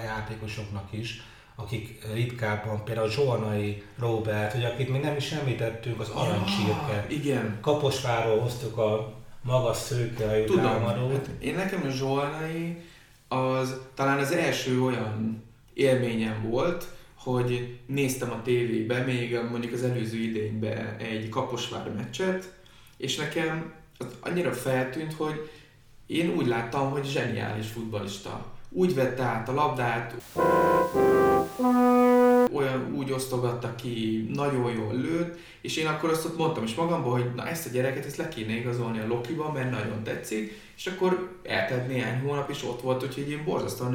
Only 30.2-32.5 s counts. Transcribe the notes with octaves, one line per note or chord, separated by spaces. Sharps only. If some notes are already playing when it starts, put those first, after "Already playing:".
E2 D#3 F#3 F4 B4 C5
C#2 F#2 E3 C4 G4
B3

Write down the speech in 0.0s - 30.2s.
játékosoknak is, akik ritkábban, például Zsolnai Robert, hogy akit még nem is említettünk, az Arancsírke. Ja, igen. Kaposváról hoztuk a magas szőke Tudom, hát én nekem a Zsolnai az talán az első olyan élményem volt, hogy néztem a tévébe, még mondjuk az előző idényben egy Kaposvár meccset, és nekem az annyira feltűnt, hogy én úgy láttam, hogy zseniális futbalista. Úgy vette át a labdát,